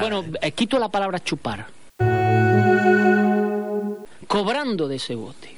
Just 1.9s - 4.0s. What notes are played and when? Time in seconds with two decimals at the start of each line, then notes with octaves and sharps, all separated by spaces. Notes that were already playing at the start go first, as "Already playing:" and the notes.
2.01 A2 F#4
2.52 G#3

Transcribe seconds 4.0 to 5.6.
Cobrando de ese bote.